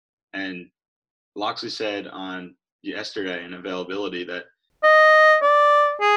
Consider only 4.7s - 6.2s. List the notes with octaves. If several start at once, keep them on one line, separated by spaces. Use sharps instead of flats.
D#5
D5
G#4